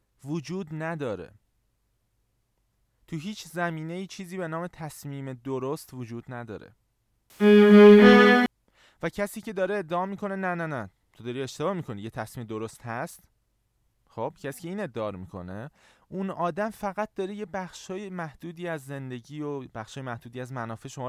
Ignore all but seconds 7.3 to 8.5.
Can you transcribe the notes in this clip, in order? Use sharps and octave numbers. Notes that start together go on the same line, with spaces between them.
G#3
G#3
B3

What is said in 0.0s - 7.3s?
وجود نداره. تو هیچ زمینه ای چیزی به نام تصمیم درست وجود نداره.